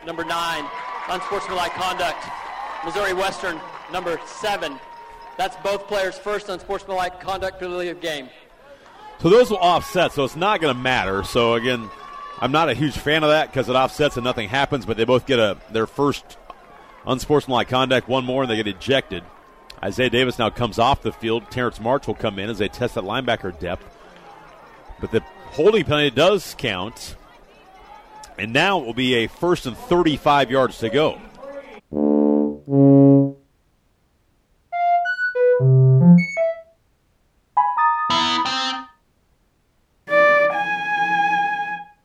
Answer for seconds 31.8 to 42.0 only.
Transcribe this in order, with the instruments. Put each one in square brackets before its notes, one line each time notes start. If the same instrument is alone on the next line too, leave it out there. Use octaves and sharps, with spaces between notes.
[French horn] D2
C#3
[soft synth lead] F5
F#6
B4
C3
F3
C#7
E5
[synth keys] G#5 B5
A#5 D#6 A6
[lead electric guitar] B3 E4
C4 G5
[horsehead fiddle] D5
G#5